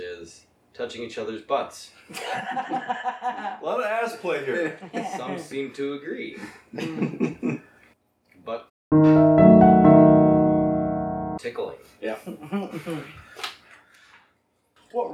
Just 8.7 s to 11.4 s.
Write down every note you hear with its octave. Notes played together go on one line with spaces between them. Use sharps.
D#3
E5
F#3 A3 E5
F#5
D#3 E5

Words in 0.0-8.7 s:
is touching each other's butts. A lot of ass play here. Some seem to agree. Butt